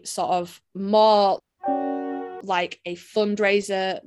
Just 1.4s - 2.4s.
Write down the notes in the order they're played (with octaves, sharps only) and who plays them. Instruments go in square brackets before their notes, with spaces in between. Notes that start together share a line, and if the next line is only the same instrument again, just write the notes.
[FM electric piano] C#4 D5 G5 [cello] F#4 A#4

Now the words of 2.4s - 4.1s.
like a fundraiser